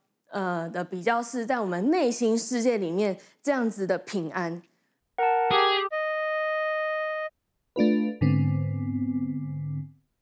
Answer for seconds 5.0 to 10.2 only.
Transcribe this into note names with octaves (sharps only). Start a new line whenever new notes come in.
A#4 F#5 A5
G4 G#4 D#6
D#5
A3 D4 F4 B4
G#2 D3 B3 C4